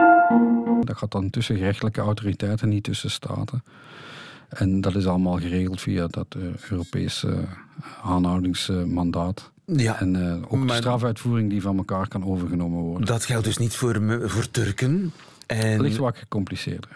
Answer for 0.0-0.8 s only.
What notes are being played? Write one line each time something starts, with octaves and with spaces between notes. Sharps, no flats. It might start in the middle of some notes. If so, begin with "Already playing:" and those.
Already playing: E4 F5 A5
A#3
A#3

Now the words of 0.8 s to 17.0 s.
Dat gaat dan tussen gerechtelijke autoriteiten, niet tussen staten. En dat is allemaal geregeld via dat Europese aanhoudingsmandaat. Ja, en ook de strafuitvoering die van elkaar kan overgenomen worden. Dat geldt dus niet voor, voor Turken. En, Ligt wat gecompliceerder.